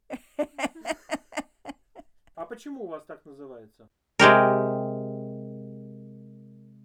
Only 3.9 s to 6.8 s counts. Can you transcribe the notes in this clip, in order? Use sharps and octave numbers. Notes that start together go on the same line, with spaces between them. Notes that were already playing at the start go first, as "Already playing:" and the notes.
C3 G#3 G4 A#4